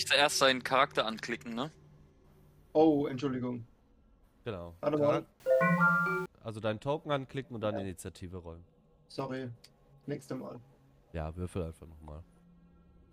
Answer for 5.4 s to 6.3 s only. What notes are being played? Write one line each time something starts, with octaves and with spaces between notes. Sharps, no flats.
C5 E5
E3 F3 F#6 B6 D7
A5 D6 F6
F#4